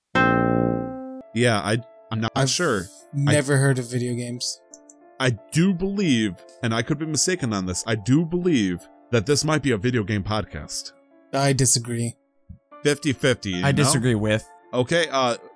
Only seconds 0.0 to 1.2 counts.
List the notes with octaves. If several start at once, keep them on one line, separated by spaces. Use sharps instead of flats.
A#1 C4 C5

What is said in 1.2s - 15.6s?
Yeah, I I'm not I've sure. Never heard of video games. I do believe, and I could be mistaken on this. I do believe that this might be a video game podcast. I disagree. 50-50. I you know? disagree with. Okay, uh,